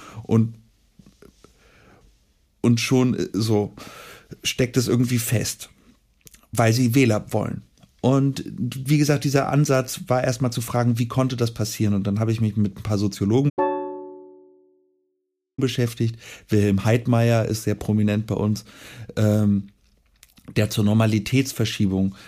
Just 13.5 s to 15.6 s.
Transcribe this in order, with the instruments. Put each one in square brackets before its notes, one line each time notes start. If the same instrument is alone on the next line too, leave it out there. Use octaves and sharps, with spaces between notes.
[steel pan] D4 F#4 C#5 A5